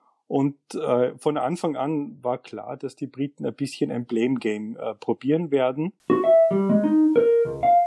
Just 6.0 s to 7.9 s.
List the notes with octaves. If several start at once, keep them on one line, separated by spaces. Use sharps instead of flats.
F#4
E5
G3
G#3
D#4
A#4
C#2
F5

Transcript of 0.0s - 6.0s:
Und von Anfang an war klar, dass die Briten ein bisschen ein Blame Game probieren werden